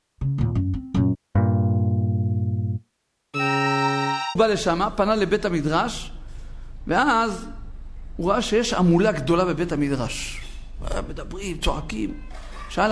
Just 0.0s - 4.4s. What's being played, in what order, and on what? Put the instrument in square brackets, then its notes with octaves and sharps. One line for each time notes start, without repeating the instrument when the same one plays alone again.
[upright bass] C#3
D#2 A#2
F#2
C4
F#2 A#2
[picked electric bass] G2 A#2
[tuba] C#3 [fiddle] G5 E6 [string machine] A#5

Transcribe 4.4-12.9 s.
בא לשם, פנה לבית המדרש, ואז הוא ראה שיש המולה גדולה בבית המדרש. מדברים, צועקים. שאל